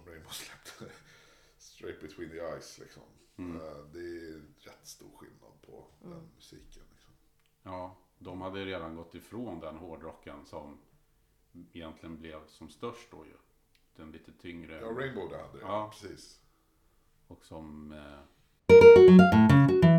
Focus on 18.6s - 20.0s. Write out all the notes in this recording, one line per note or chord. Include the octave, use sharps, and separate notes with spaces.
A#4
A#4
F#4
F#3
F5
A2
C#3
F#4
E3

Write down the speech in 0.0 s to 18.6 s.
Rainbow släppte Straight Between the Eyes liksom. Eh, det är rätt stor skillnad på den musiken. Liksom. Ja, de hade redan gått ifrån den hårdrocken som egentligen blev som störst då ju. Den lite tyngre. Ja, Rainbow det hade, ja. Ja. precis. Och som eh,